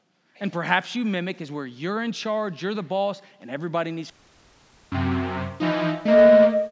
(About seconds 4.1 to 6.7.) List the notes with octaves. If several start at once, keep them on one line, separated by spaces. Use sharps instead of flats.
F#2 C3
E3 F3 D#4
A3 A#3 D#5